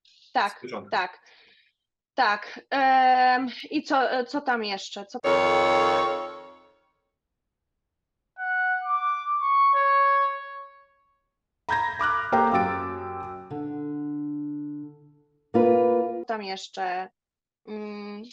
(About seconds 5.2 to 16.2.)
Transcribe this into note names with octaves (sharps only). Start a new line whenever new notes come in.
F2 D#3 A4 C#5
F#5
D6
C#6
C#5
A#5 B5 G6 G#6 A#6
B5 D6 F6 F#6
A#3 G4 A4 C5 G5 A#5
F#2 F#3 G4 E6 A6 D7
D3
A#3 F4 B4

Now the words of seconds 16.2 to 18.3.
tam jeszcze? Mm,